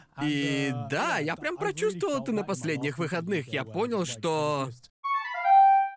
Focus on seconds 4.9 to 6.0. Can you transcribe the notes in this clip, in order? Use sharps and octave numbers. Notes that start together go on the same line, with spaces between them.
C#6
A5
B5
F5
G5